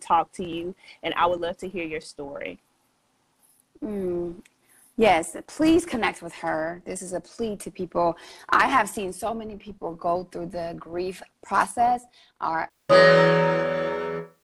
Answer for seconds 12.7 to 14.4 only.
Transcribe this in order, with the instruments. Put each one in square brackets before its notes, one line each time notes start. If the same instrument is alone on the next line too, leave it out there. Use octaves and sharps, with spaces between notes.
[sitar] E2 E3 F#3 [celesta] C#5 D#6